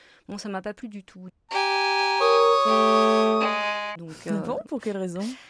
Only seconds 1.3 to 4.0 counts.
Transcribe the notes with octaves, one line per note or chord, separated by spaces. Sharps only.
G4 G#5 A#5
A#4 C#5 D#6
A3 G4
G#3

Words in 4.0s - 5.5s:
Donc, bon, pour quelle raison?